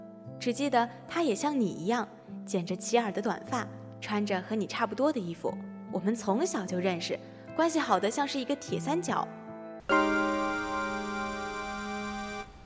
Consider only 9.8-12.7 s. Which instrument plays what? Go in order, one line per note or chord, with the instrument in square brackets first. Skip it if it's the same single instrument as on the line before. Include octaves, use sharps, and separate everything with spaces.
[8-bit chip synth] G#3 G5 D6 [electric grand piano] D#4 G4 C#5 [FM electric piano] C6 F6